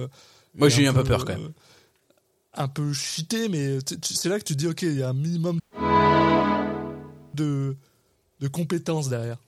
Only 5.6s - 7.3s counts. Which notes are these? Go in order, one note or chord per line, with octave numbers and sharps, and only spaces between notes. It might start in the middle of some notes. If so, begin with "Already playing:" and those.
E2 D3 G#3 B3 E4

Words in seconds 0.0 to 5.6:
euh, Moi, j'ai eu un peu peur, quand euh, même. Un peu cheaté, mais c'est là que tu dis, ok, il y a un minimum